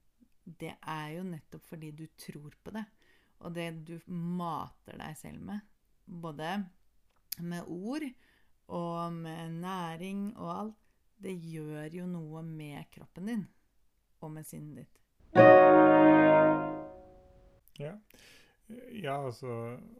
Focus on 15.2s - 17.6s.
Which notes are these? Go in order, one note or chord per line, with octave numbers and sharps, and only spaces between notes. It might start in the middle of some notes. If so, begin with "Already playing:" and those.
G#1 D#4 F4 F#4 C#5 D#5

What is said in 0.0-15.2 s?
Det er jo nettopp fordi du tror på det. Og det du mater deg selv med, både med ord og med næring og alt, det gjør jo noe med kroppen din og med sinnet ditt.